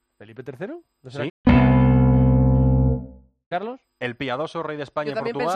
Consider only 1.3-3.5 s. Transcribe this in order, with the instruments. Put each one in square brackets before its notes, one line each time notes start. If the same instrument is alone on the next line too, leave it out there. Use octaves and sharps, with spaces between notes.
[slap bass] C2 B3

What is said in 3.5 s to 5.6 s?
Carlos? El piadoso rey de España Yo y también Portugal.